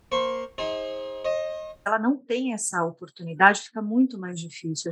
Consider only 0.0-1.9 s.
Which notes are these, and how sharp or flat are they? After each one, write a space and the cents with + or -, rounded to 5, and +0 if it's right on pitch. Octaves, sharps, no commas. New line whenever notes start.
A#3 +0 C5 +0 C#6 -20
D#4 +35 G#4 -25 C5 +30
C5 +45 D#5 +0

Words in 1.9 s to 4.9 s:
ela não tem essa oportunidade, fica muito mais difícil.